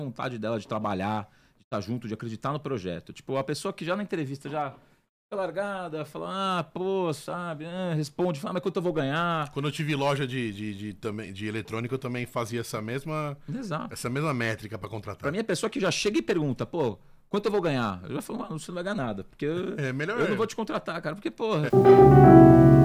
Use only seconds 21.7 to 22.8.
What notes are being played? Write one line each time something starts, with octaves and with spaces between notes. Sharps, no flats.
B2 G4
G4
C#2 G4
F#4
B2 E4
C#2